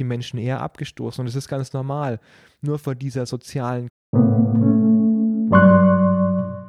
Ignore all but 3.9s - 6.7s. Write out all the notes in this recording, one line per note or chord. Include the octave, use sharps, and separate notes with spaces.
A2 C3 A#3 B3
A3 C#4
G2 F#3 D5 C6 C#6 F#6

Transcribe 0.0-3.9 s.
Menschen eher abgestoßen. Und das ist ganz normal. Nur vor dieser sozialen